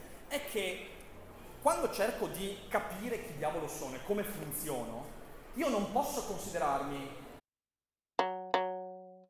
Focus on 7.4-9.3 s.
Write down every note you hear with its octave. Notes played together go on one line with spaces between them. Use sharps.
F#3
F#3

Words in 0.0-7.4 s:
è che quando cerco di capire chi diavolo sono e come funziono, io non posso considerarmi